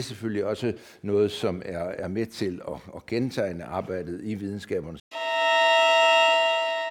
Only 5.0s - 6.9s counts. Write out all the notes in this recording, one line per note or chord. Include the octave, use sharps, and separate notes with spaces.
E5 A#5